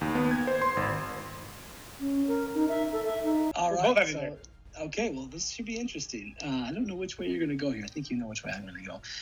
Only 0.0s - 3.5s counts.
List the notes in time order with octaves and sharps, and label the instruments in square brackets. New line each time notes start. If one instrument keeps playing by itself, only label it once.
[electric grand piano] D#2
B3
G#6
C5
C6
G#1
[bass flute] C#4
A#4
D#4
E5
A4
E5
D#4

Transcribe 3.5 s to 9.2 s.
All We're right. so- there. Okay, well, this should be interesting. Uh, I don't know which way you're going to go here. I think you know which way I'm going to go.